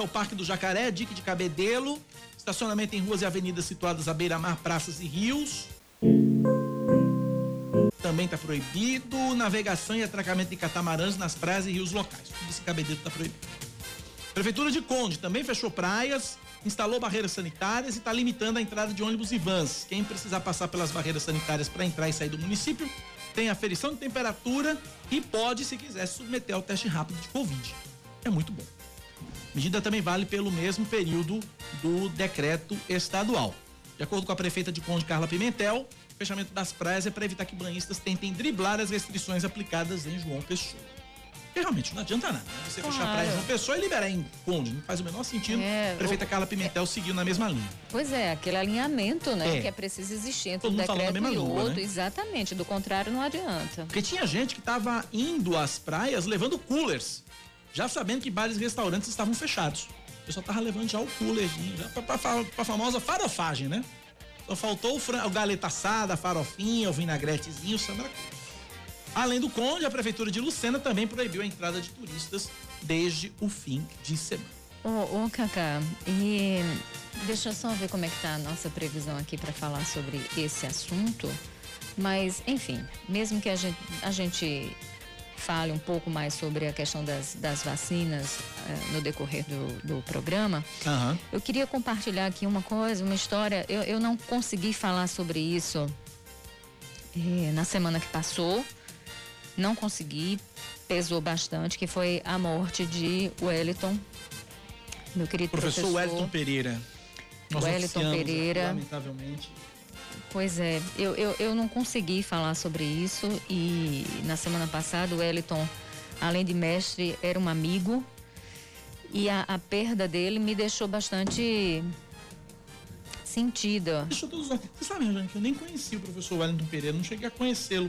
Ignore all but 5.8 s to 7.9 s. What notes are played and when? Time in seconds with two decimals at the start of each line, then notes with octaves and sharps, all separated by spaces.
6.02 C#3 F3 A3
6.45 C5
6.88 C3 E3 G3 C5
7.73 A#2 F3 G#3 C5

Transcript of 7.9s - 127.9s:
também está proibido. Navegação e atracamento de catamarãs nas praias e rios locais. Tudo esse cabedeiro está proibido. Prefeitura de Conde também fechou praias, instalou barreiras sanitárias e está limitando a entrada de ônibus e vans. Quem precisar passar pelas barreiras sanitárias para entrar e sair do município tem aferição de temperatura e pode, se quiser, se submeter ao teste rápido de Covid. É muito bom. Medida também vale pelo mesmo período do decreto estadual. De acordo com a prefeita de Conde Carla Pimentel, o fechamento das praias é para evitar que banhistas tentem driblar as restrições aplicadas em João Pessoa. Porque realmente não adianta nada, né? Você claro. fechar a praia em João Pessoa e liberar em Conde. Não faz o menor sentido. É, a prefeita o... Carla Pimentel é... seguiu na mesma linha. Pois é, aquele alinhamento, né? É. Que é preciso existir entre Todo um decreto e língua, outro. Né? Exatamente. Do contrário, não adianta. Porque tinha gente que estava indo às praias levando coolers, já sabendo que bares e restaurantes estavam fechados. O pessoal tava levando já o coolerzinho, já pra, pra, pra famosa farofagem, né? Só faltou o, fran... o galeta assada, a farofinha, o vinagretezinho, o sambra Além do Conde, a Prefeitura de Lucena também proibiu a entrada de turistas desde o fim de semana. Ô, ô Cacá, e deixa eu só ver como é que tá a nossa previsão aqui para falar sobre esse assunto. Mas, enfim, mesmo que a gente, a gente fale um pouco mais sobre a questão das, das vacinas uh, no decorrer do, do programa. Uhum. Eu queria compartilhar aqui uma coisa, uma história. Eu, eu não consegui falar sobre isso eh, na semana que passou. Não consegui, pesou bastante, que foi a morte de Wellington, meu querido professor. Professor Wellington Pereira. Nós Wellington Pereira. Lamentavelmente. Pois é, eu, eu, eu não consegui falar sobre isso e na semana passada o Wellington, além de mestre, era um amigo e a, a perda dele me deixou bastante sentida. Deixa todos Você sabe, Jane, que eu nem conheci o professor Wellington Pereira, não cheguei a conhecê-lo